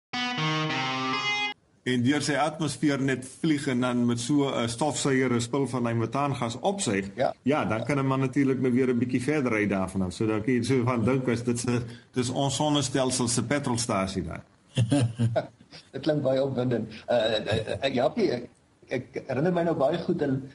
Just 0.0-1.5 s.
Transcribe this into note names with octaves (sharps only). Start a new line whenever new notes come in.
B3
D#3
C3
G#4